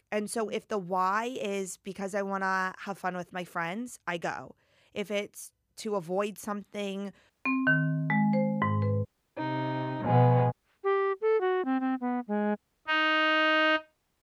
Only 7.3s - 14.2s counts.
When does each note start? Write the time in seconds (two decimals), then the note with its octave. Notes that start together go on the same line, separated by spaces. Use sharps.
7.45 C4
7.67 D#3
8.10 G#3
8.33 C5
8.62 G#2
8.82 B4
9.37 C3 D#4
10.04 B2 F3 G#3 B3
10.84 G4
11.22 A4
11.41 F#4
11.65 C4
11.80 C4
12.01 B3
12.28 G#3
12.87 D#4